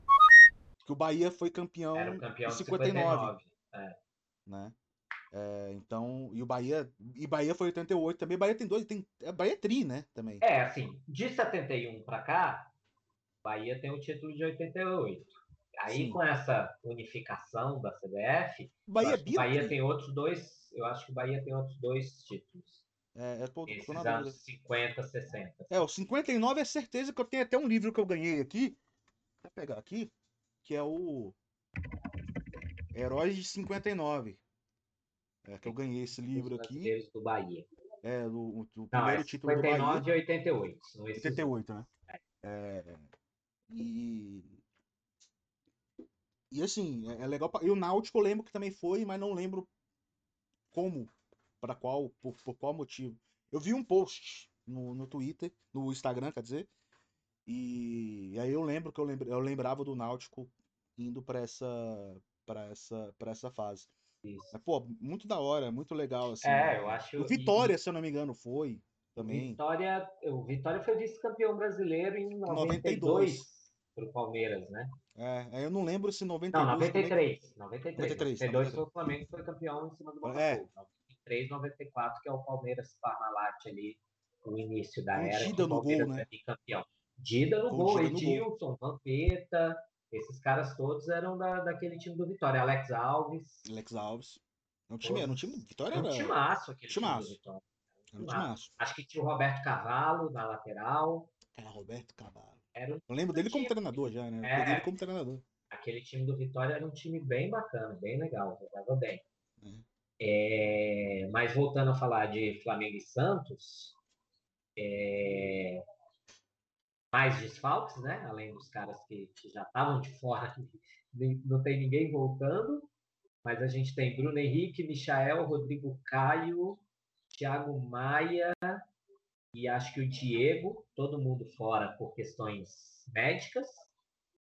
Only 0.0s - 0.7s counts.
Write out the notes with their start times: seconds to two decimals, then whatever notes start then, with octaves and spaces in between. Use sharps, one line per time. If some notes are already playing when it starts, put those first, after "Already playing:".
0.09 C#6
0.19 D#6
0.30 A#6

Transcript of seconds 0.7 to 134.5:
Que o Bahia foi campeão, Era o campeão em de 59, 59. né? É, então, e o Bahia, e Bahia foi 88 também. Bahia tem dois, tem é, Bahia é tri, né, também. É, assim, de 71 para cá, Bahia tem o título de 88. Aí, Sim. com essa unificação da CBF, Bahia eu é acho que bi, o Bahia tem outros dois. Eu acho que o Bahia tem outros dois títulos. é, é, tô, tô Esses na dúvida. anos 50, 60. É, o 59 é certeza que eu tenho até um livro que eu ganhei aqui. Vou pegar aqui, que é o Heróis de 59. É, que eu ganhei esse livro Os aqui. do Bahia. É, o, o- o Não, primeiro é título do Bahia. 59 e 88. São esses 88, né? É, e E assim, é, é legal. pra- E o Náutico eu lembro que também foi, mas não lembro como, para qual, por, por qual motivo. Eu vi um post no, no Twitter, no Instagram, quer dizer, e, aí eu lembro que eu, lembra, eu lembrava do Náutico indo para essa, para essa, para essa fase. Isso. Mas, pô, muito da hora, muito legal, assim. É, eu acho. O Vitória, se eu não me engano, foi também. Vitória, o Vitória foi vice-campeão brasileiro em 92, 92. Para o Palmeiras, né? É, aí eu não lembro se 92 Não, também- 93. 93. 93, 92 foi o Flamengo que foi campeão em cima do É. Botafogo. 93, 94, que é o Palmeiras Parmalat ali, o início da Com era. Dida no gol, Palmeiras né? é bicampeão. Dida no Com gol, Dida no gol. Edilson, Vampeta, esses caras todos eram da, daquele time do Vitória. Alex Alves. Alex Alves. Não time, era um time. Vitória Era era. um timaço aquele Timaço. time do Vitória. Era um timaço. Acho que tinha o Roberto Carvalho na lateral. Cara, Roberto Cavalo. Era um Eu lembro dele como treinador já, né? É. peguei ele como treinador. aquele time do Vitória era um time bem bacana, bem legal, jogava bem. Uhum. É, mas voltando a falar de Flamengo e Santos, é, mais desfalques, né? Além dos caras que, que já estavam de fora, não tem ninguém voltando. Mas a gente tem Bruno Henrique, Michael, Rodrigo Caio, Thiago Maia e acho que o Diego, todo mundo fora por questões médicas.